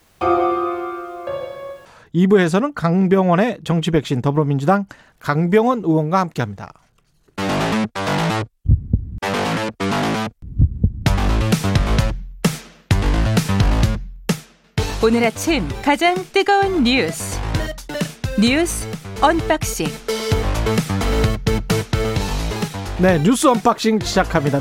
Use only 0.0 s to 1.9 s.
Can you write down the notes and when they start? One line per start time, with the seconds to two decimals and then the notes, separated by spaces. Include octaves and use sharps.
0.21 F4 F#4 C5 F#5 D6 D#6
1.27 C#5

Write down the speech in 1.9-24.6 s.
2부에서는 강병원의 정치 백신 더불어민주당 강병원 의원과 함께합니다. 오늘 아침 가장 뜨거운 뉴스 뉴스 언박싱 네 뉴스 언박싱 시작합니다.